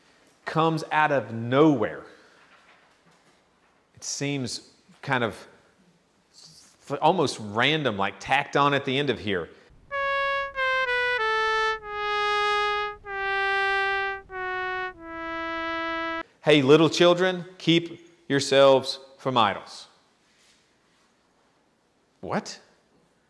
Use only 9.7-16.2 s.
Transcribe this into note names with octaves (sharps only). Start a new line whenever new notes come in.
C#5
C5
B4
A4
G#4
G4
F#4
E4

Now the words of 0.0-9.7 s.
comes out of nowhere. It seems kind of almost random, like tacked on at the end of here.